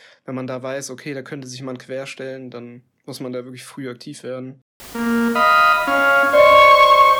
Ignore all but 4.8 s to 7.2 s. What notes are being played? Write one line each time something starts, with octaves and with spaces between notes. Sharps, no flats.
A#3
D#5 F5 B5
C#4 F5
C5 D5 D#5 C#6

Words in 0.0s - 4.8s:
wenn man da weiß, okay, da könnte sich jemand querstellen, dann muss man da wirklich früh aktiv werden,